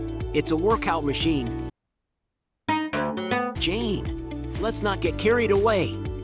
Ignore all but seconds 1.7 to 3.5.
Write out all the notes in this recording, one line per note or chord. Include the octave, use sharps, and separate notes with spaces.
D#4
D2
F#3
B3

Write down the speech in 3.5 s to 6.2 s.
Jane, let's not get carried away.